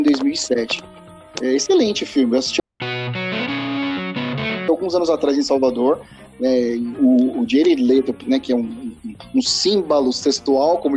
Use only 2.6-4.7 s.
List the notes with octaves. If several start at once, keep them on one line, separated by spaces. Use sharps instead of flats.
B2 F#4
F#3
A3
B3
B2 C#4
F#3
C#3 B3
A3
F#3